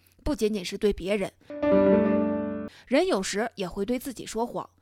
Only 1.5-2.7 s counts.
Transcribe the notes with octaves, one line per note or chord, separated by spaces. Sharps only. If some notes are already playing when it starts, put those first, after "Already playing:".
Already playing: D4
D4
G3
G3
A3
D4